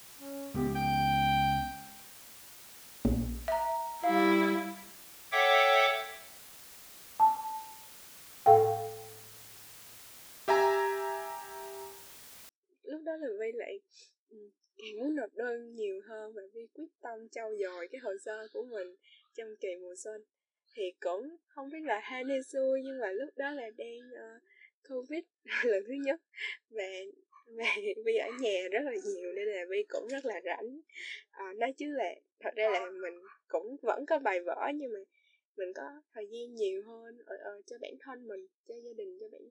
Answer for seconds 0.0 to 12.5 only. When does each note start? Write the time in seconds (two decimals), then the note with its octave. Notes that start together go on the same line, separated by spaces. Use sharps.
0.19 C#4
0.54 C#2 B3 G4
0.75 G5
3.05 A#1
3.48 E5 A#5
4.04 G3 E4 F5
5.32 A4 C#5 E5 F#5 G5 D6
7.20 A5
8.46 A2 A4 F5 G5
10.48 G4 E5 G#5 A#5